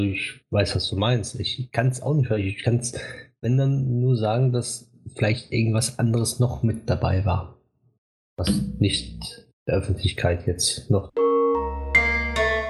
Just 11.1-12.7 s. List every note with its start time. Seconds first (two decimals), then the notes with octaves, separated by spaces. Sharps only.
11.17 C#4 A#4 C#6
11.55 C#2 A#5
11.95 A#3 C7
12.36 A3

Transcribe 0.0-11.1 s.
ich weiß, was du meinst. Ich kann es auch nicht, ich kann es, wenn dann nur sagen, dass vielleicht irgendwas anderes noch mit dabei war, was nicht der Öffentlichkeit jetzt noch